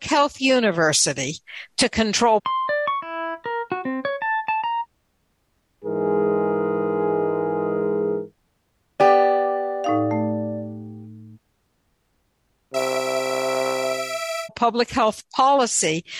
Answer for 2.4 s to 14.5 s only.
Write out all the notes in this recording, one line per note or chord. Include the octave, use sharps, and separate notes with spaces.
C6
D5
C#6
E4
A#4
F#4
C4
C#5
A5
A5
A#5
G#2 E3 G#3 G#4 A#4
B3 G4 D5
A2 D#4 F5
A3
C3 E5 D7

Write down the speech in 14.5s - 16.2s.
public health policy